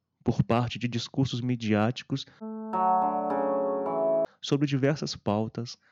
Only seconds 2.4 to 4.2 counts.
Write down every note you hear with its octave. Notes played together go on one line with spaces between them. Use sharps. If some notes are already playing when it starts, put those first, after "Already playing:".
Already playing: A3
F#3
D3
C#3
E3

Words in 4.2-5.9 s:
sobre diversas pautas